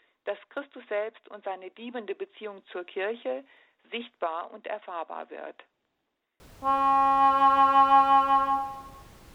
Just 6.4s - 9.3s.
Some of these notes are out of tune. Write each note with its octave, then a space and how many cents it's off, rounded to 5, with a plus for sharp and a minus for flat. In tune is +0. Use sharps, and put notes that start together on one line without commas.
C#4 -30